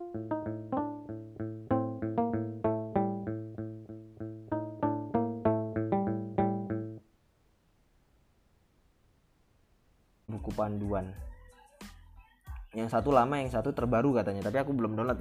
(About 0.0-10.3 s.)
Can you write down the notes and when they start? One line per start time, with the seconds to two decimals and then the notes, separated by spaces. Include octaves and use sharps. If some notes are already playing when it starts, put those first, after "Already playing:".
Already playing: F4
0.14 A2
0.31 D#4
0.46 A2
0.72 C4
0.77 A2 D4
1.09 A2
1.40 A2
1.71 A2 C4
2.02 A2
2.18 A#3
2.33 A2
2.64 A2 A3
2.96 A2 G3
3.27 A2
3.58 A2
3.89 A2
4.20 A2
4.52 A2 D#4
4.83 A2 D4
5.14 A2 A#3
5.45 A2 A3
5.76 A2
5.92 G3
6.07 A2
6.38 A2 G3
6.70 A2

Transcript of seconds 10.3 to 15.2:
buku panduan. Yang satu lama yang satu terbaru katanya. Tapi aku belum download